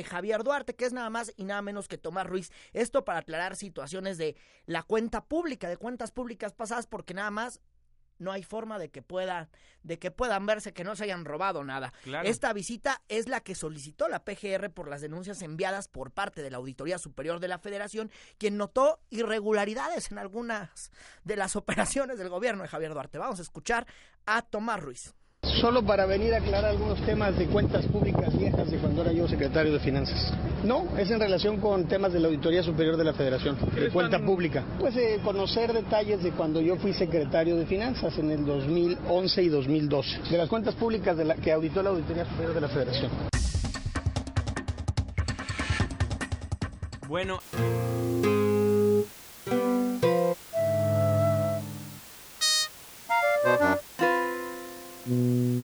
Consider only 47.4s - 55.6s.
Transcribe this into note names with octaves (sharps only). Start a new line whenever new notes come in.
F2 A#2
G#2 G#3
G3 B3
F3 B4
G#2 D3 E5
D#5
F5 A#5
D5
B2 C5
F#2 D4
C4 F4 B4
B2